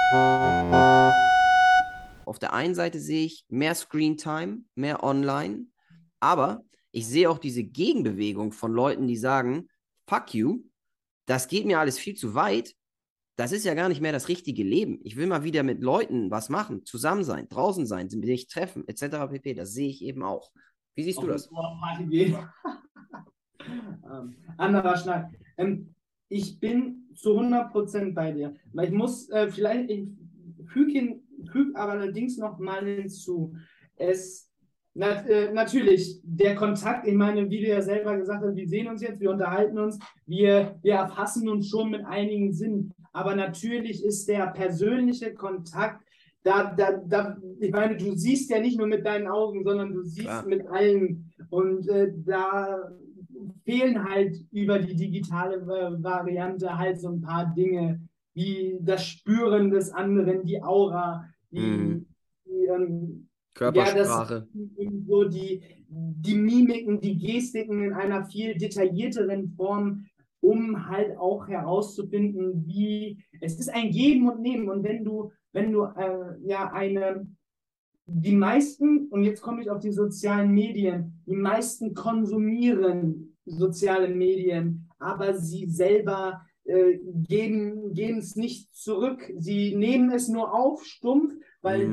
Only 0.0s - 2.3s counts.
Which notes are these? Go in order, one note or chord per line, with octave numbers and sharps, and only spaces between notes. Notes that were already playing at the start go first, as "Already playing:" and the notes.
Already playing: F#5
C3
F2
C3 F#5